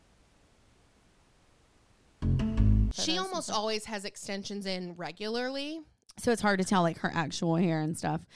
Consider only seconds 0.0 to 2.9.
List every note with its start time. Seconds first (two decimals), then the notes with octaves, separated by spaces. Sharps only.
2.22 F1
2.39 A3
2.57 G#1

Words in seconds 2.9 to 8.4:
she almost always has extensions in regularly. so it's hard to tell like her actual hair and stuff.